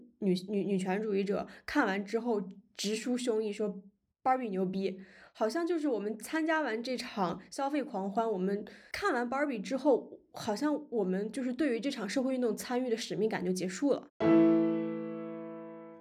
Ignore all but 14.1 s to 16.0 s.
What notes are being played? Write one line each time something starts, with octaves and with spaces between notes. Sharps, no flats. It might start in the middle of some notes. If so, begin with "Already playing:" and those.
E3 A3 E4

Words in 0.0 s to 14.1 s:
女女女权主义者看完之后直抒胸臆说。Barbie 牛逼，好像就是我们参加完这场消费狂欢，我们看完 Barbie 之后，好像我们就是对于这场社会运动参与的使命感就结束了。